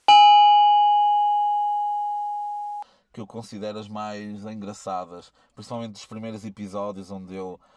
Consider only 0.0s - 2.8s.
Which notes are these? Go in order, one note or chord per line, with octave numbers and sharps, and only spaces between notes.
G#5 F#7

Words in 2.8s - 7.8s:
que eu considero as mais engraçadas, principalmente dos primeiros episódios onde eu,